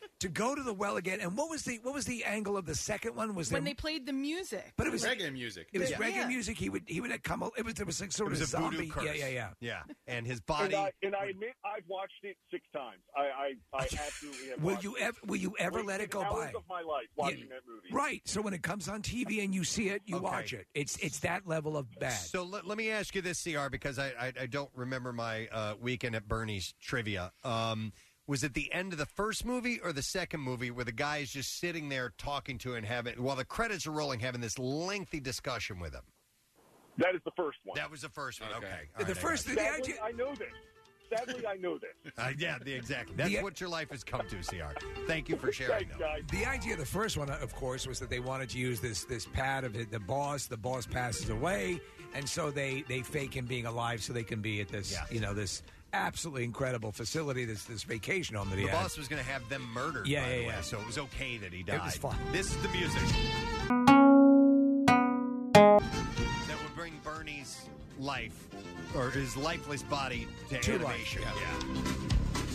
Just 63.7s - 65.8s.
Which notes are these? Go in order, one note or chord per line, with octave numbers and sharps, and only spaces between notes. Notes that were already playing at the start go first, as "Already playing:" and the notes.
Already playing: B3
C#4
B3
G#3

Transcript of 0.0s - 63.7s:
To go to the well again, and what was the what was the angle of the second one? Was when there, they played the music. But it was reggae music. It was Yeah. reggae Yeah. music. He would he would come. It was there was like sort It of was a voodoo zombie. curse. Yeah, yeah, yeah. Yeah, and his And body. I, and I admit I've watched it six times. I I, I absolutely have. Will watched you it. ever will you ever let it go Hours by? of my life watching Yeah, that movie. Right. So when it comes on TV and you see it, you Okay. watch it. It's it's that level of bad. So let, let me ask you this, CR, because I I, I don't remember my uh, weekend at Bernie's trivia. Um, was it the end of the first movie or the second movie where the guy is just sitting there talking to and having while the credits are rolling, having this lengthy discussion with him? That is the first one. That was the first one. Okay, The first- thing. the Sadly, idea- I know this. Sadly, I know this. Uh, yeah, the, exactly. That's The- what your life has come to, CR. Thank you for sharing. Thanks, though. guys. The idea of the first one, of course, was that they wanted to use this this pad of it, the boss. The boss passes away, and so they they fake him being alive so they can be at this Yeah. you know this absolutely incredible facility, this this vacation home that he The had. boss was going to have them murdered. Yeah, by yeah, the yeah. So it was okay that he died. was fun. This is the music